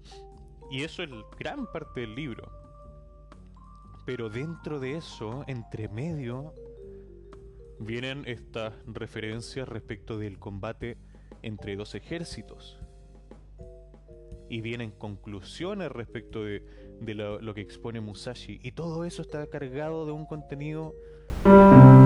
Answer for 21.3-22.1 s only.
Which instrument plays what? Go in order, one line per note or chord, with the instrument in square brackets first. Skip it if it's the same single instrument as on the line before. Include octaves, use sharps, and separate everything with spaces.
[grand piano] G3
C3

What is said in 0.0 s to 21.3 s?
Y eso es gran parte del libro. Pero dentro de eso, entre medio, vienen estas referencias respecto del combate entre dos ejércitos y vienen conclusiones respecto de, lo, que expone Musashi. Y todo eso está cargado de un contenido